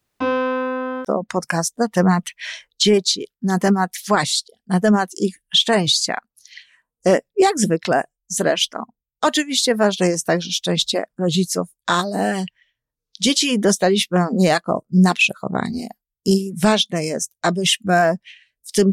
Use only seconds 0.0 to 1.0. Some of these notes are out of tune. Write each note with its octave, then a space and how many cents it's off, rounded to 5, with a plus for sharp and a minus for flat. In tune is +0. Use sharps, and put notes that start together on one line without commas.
C4 -35